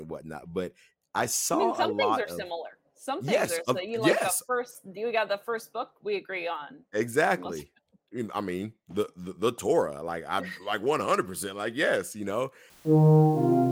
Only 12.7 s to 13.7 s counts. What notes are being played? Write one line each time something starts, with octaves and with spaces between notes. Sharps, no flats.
D#3
C3 F4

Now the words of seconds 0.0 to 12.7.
and whatnot but I saw I mean, some things are of, similar. Some things yes, are so you like yes. the first you got the first book we agree on. Exactly. I mean the, the, the Torah, like I'm like 100 percent like yes, you know.